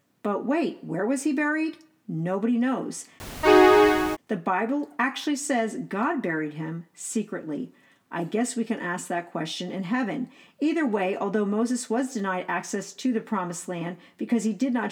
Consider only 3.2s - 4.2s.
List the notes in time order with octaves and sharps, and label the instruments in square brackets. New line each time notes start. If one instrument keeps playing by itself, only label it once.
[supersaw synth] D#4 F#4 G#4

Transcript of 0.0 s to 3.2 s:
But wait, where was he buried? Nobody knows.